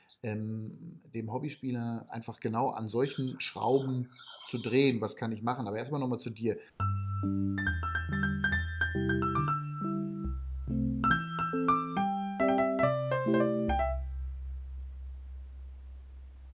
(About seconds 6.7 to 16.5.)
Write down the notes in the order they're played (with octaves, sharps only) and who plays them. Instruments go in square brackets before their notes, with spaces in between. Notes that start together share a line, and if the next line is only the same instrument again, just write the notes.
[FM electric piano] G2 [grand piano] E6
[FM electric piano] G3 D4
[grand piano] A6
[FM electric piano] E2 [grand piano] G6
[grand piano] E6
G6
[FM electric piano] D3 G3 [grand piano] A6
[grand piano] G6
G6
[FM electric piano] E2 [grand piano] A6
[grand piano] G6
[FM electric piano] C3 G3 E4 G4
[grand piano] G6
E6
[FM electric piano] D3 [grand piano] D6
[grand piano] E6
[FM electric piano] G3 E4
C2
C3 A3 C4
[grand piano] E6
[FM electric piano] E3 [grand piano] G6
[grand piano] E6
[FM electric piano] C4 A4
[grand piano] D6
[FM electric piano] G3 [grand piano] G5
[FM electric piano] C4 G4 D5 [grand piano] E5
[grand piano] G5
E5
E5
[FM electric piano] C3 [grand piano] D5
[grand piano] C5
[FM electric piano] A3 E4 G4
[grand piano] C5
D5
[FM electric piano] C2 [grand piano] G5
[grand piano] E5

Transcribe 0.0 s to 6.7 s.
ähm, dem Hobbyspieler einfach genau an solchen Schrauben zu drehen, was kann ich machen. Aber erstmal nochmal zu dir.